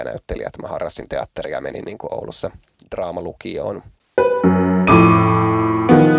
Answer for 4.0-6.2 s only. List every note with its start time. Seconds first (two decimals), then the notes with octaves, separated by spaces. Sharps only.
4.18 B4
4.44 F#2
4.87 F2 A2 D6 D#7
5.89 D#3 F3 B3